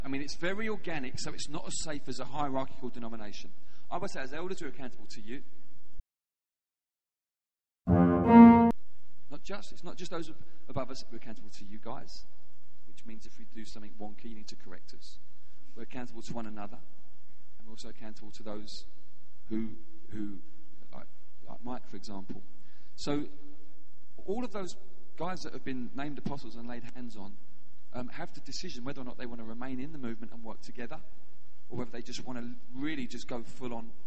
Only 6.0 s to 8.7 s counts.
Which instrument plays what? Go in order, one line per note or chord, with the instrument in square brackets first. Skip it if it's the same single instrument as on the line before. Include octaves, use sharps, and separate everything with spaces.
[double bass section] F2
A#3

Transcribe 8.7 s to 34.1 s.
Not just. It's not just those above us. We're accountable to you guys, which means if we do something wonky, you need to correct us. We're accountable to one another, and we're also accountable to those who, who, like, like Mike, for example. So, all of those guys that have been named apostles and laid hands on um, have the decision whether or not they want to remain in the movement and work together, or whether they just want to really just go full on